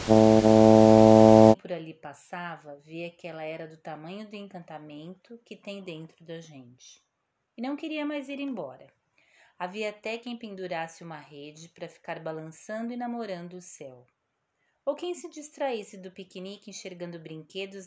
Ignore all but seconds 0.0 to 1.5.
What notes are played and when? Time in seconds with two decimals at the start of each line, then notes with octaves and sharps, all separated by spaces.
0.09 A2
0.42 A2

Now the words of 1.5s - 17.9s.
por ali passava via que ela era do tamanho do encantamento que tem dentro da gente e não queria mais ir embora. Havia até quem pendurasse uma rede para ficar balançando e namorando o céu. Ou quem se distraísse do piquenique enxergando brinquedos